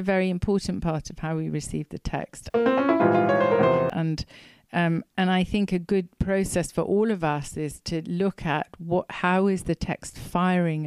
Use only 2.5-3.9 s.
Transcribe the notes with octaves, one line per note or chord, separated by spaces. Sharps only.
A#3
C4
C#4
E4
A#1 G#2 E3 G3 F4
F4
C#5
C5
A#4
E2 C3 F3 C5